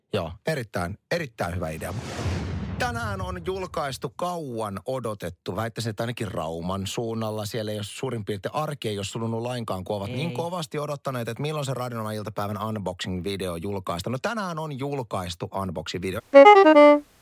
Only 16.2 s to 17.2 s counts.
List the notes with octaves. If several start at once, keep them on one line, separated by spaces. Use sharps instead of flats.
C#4
G#4
G4
D#4
D4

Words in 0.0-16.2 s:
Joo, erittäin, erittäin hyvä idea. Tänään on julkaistu kauan odotettu, väittäisin, että ainakin Rauman suunnalla. Siellä ei ole suurin piirtein arki ei ole sulunut lainkaan, kun ovat Ei. niin kovasti odottaneet, että milloin se Radionovan iltapäivän unboxing-video julkaista. No tänään on julkaistu unboxing-video.